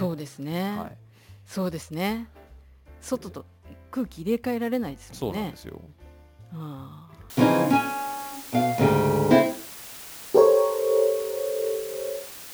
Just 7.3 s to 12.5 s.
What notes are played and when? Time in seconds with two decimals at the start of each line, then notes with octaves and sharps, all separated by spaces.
7.37 C#3 E3 F3 A#3 C4 D#4
7.70 C#4 G#5
8.53 B2 F5
8.78 D2 G#2 C#3 G4
9.30 G#3 C4 E4
10.34 G4 A4 A#4 C5 C#5